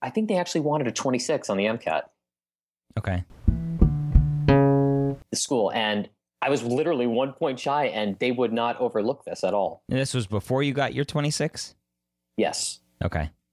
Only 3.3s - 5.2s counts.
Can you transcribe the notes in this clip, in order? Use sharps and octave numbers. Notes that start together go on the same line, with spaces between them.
E3
D3
D3
C#3